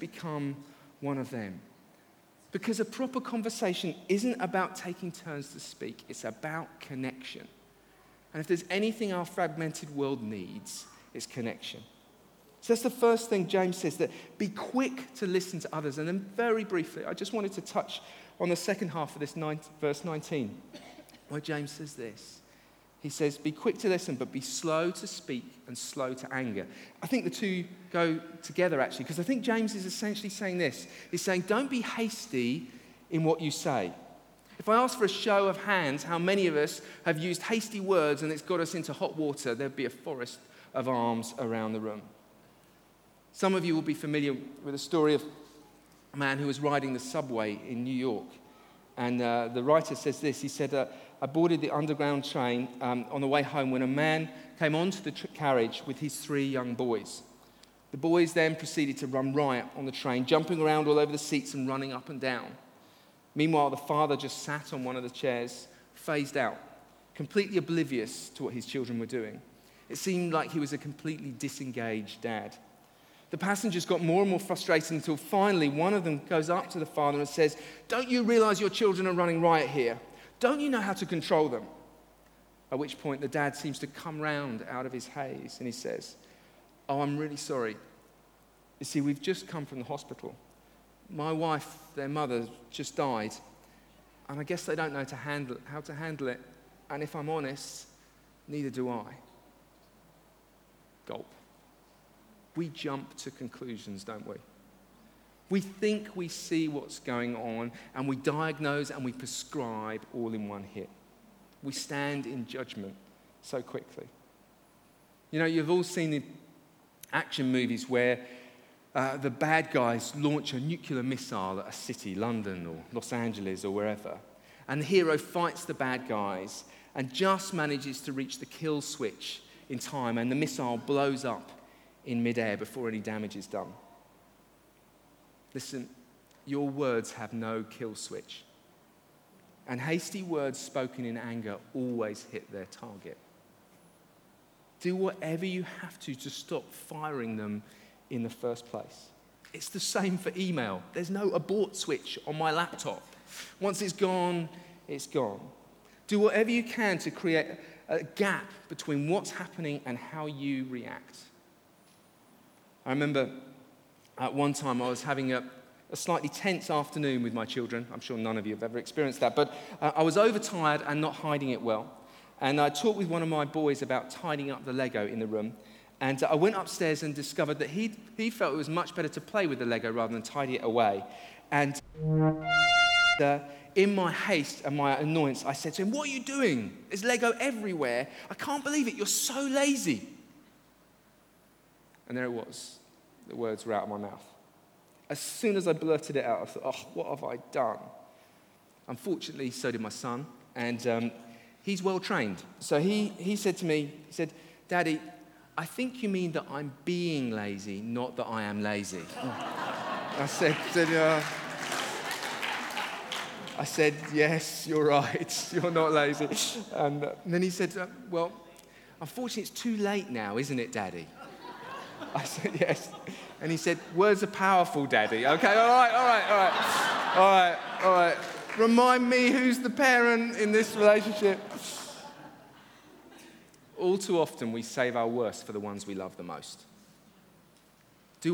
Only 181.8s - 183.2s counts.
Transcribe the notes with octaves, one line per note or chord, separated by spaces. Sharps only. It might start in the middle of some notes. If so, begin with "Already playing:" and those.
D#3
F5